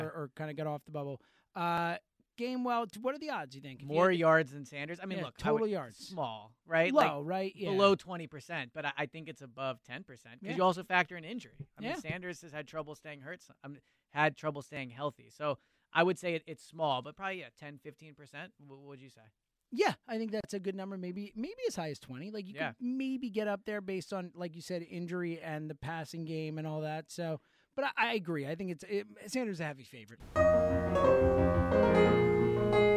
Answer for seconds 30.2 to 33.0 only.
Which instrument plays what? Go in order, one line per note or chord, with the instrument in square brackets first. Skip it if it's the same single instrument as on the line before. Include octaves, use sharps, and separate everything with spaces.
[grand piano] F2 D#5
A#3
F2
F#3
C#5
C3 C5
F2
F2
F2
G#3 C5
A#4
F3
G#4
A#2 G#4
A#2
A#2
G#3
G#3 G#4